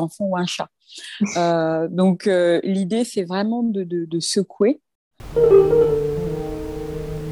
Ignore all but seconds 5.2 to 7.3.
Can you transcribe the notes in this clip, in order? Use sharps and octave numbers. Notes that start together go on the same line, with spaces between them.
D3
D#3 A#4
A4
G4
A4
A#4
D3 A4
F3
D#3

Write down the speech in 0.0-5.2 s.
enfants ou un chat. Euh, donc euh, l'idée, c'est vraiment de, de, de secouer